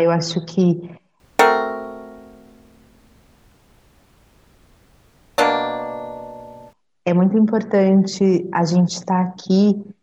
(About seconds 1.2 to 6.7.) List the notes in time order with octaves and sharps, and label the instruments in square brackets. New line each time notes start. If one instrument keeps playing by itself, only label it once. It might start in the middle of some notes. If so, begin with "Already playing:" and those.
[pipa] A3 C4 F#4 A#4
B2 A#3 D4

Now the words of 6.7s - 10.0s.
é muito importante a gente estar tá aqui